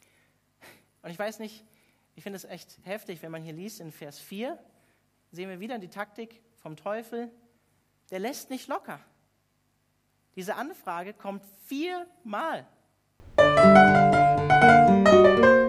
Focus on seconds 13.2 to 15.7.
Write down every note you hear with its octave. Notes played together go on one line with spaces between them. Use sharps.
D3 D5
E5
G3
F#5
D3
F5
D3 F5
D3
F#5
A#3 F#5
F5
G3
D#5
F#4
D5
A#3
C5